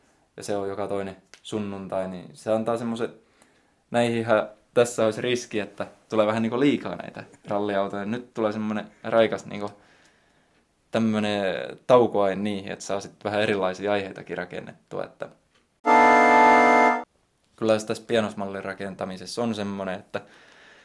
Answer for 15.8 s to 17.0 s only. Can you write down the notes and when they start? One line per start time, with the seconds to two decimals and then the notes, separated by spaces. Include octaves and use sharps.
15.86 B3 D4 D#4 A4 F5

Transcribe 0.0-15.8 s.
ja se on joka toinen sunnuntai, niin se antaa semmoisen, näihinhän tässä olisi riski, että tulee vähän niin liikaa näitä ralliautoja. Nyt tulee semmoinen raikas niin tämmöinen taukoain niihin, että saa sitten vähän erilaisia aiheitakin rakennettua. Että